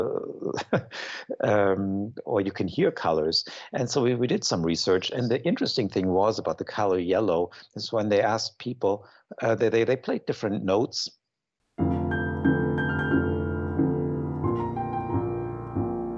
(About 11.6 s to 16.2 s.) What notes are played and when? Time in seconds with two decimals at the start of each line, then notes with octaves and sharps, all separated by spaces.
11.78 F1 F2 D3 F5
12.11 G6
12.45 F1 F2 D3 G6
12.78 G6
12.89 F6
12.99 G6
13.11 F1 F2 D3 F6
13.77 F1 F2 D3
14.43 A#1 A#2 C6
14.60 A#5
14.76 G5
14.93 G5
15.09 A#1 A#2 A#5
15.75 A#1 A#2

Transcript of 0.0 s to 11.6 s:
uh, um, or you can hear colors. And so we, we did some research. And the interesting thing was about the color yellow is when they asked people, uh, they, they they played different notes